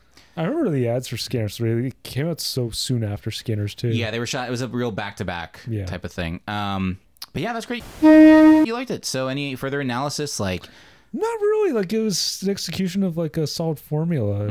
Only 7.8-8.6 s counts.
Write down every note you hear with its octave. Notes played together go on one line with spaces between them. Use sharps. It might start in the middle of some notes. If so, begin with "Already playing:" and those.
D#4